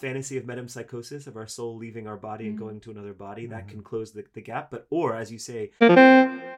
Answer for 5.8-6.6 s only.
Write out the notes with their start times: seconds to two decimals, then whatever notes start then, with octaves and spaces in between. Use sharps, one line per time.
5.81 A#3
5.89 F3
5.97 C4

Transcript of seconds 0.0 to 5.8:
fantasy of metempsychosis of our soul leaving our body and Mhm. going to another body that can close the, the gap but or as you say